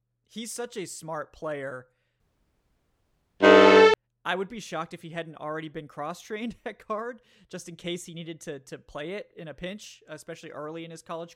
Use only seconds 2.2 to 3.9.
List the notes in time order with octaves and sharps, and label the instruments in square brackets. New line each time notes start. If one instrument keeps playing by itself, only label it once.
[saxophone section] G2 D#4 [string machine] A4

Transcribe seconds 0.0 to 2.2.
he's such a smart player.